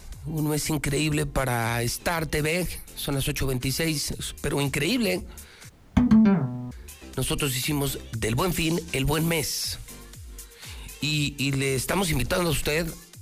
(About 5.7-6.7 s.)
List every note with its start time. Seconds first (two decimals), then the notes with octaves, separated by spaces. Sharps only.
5.97 B3
6.11 A3
6.25 G3
6.39 B2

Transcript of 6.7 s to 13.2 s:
Nosotros hicimos del buen fin el buen mes. Y, y le estamos invitando a usted